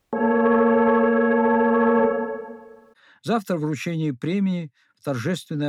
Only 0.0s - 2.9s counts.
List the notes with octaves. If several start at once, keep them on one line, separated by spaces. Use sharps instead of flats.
A#3 A4 C#5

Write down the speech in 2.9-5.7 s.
Завтра вручение премии в торжественной